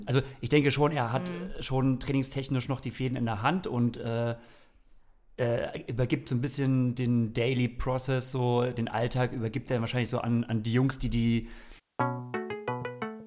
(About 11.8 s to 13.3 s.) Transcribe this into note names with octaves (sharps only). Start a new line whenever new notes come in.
B2 C#4
A3 F#4
G#4
B2 B4
B4
A3 F#5